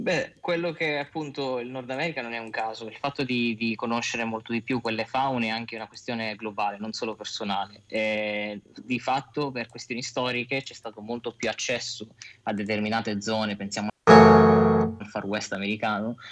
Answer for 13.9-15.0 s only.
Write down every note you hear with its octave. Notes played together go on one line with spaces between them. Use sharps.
A1 F#2 A2 C#3 F#4 C#5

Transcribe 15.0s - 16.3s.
al Far West americano,